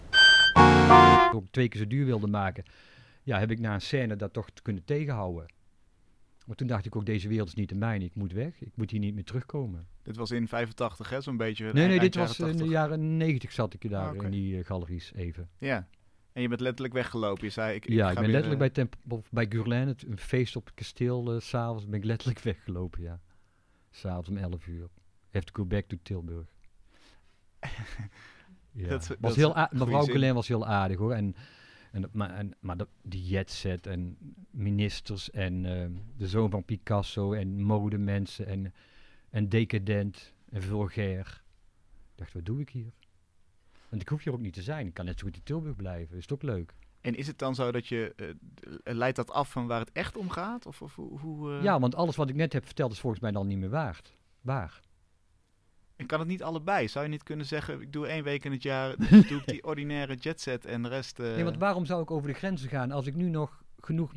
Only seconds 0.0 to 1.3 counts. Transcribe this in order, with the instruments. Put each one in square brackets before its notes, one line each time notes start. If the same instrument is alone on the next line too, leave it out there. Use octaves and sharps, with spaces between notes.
[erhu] G6
[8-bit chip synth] F2 D3 A#3 [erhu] F#4 [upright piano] G#5 A#5 C#6
[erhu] F4 [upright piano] F#4 A#5 D6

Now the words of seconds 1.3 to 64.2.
ook twee keer zo duur wilden maken, ja, heb ik na een scène dat toch te kunnen tegenhouden. Maar toen dacht ik ook, deze wereld is niet de mijne, ik moet weg, ik moet hier niet meer terugkomen. Dit was in 85, hè? Zo'n beetje. Nee, nee, dit was in de 80. jaren negentig zat ik daar Ah, in die eh, galeries even. Ja. En je bent letterlijk weggelopen. Je zei, ik, ik ja, ik ben weer, letterlijk eh, bij, bij het, een feest op het kasteel, eh, s s'avonds ben ik letterlijk weggelopen, ja. S'avonds om 11 uur. Go back to Tilburg. ja. Dat was dat heel mevrouw zin. Guerlain was heel aardig hoor. En, en, dat- maar en, maar dat, die jetset en ministers en eh, de zoon van Picasso en modemensen en, en decadent en vulgair. Ik dacht, wat doe ik hier? Want ik hoef hier ook niet te zijn. Ik kan net zo goed in Tilburg blijven. Is het ook leuk? En is het dan zo dat je... eh, d- leidt dat af van waar het echt om gaat? Of, of hoe... hoe, eh, Ja, want alles wat ik net heb verteld is volgens mij dan niet meer waard. Waar? En kan het niet allebei? Zou je niet kunnen zeggen, ik doe één week in het jaar, doe ik die ordinaire jetset en de rest... eh, Nee, want waarom zou ik over de grenzen gaan als ik nu nog genoeg